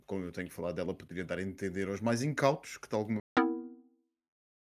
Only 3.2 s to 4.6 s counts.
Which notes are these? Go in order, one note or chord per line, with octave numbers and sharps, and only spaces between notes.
B3 C4 E4 A#4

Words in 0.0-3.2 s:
Como eu tenho falado dela, poderia dar a entender aos mais incautos que de alguma